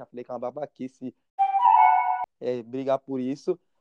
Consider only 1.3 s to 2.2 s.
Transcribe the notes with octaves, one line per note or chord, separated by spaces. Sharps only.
G5
B5
A5
F#5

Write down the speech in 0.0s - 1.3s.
Já falei que é uma babaquice